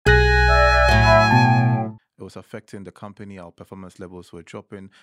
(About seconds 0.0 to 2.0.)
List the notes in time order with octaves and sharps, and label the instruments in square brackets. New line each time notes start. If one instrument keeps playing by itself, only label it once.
[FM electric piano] B1 F#6 A#6 [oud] G#4 [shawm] G#5
[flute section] D5 E5 E6
[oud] A2 F#3 [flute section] E5
[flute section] E5 B5 E6
[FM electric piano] B2 A5 [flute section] G5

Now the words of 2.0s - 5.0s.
It was affecting the company. Our performance levels were dropping.